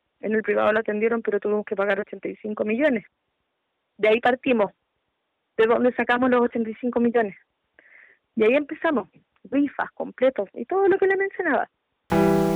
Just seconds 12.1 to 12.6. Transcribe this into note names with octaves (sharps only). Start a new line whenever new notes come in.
E3 G3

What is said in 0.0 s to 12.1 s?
en el privado lo atendieron pero tuvimos que pagar 85 millones. De ahí partimos, de donde sacamos los 85 millones. Y ahí empezamos, rifas completos y todo lo que le mencionaba.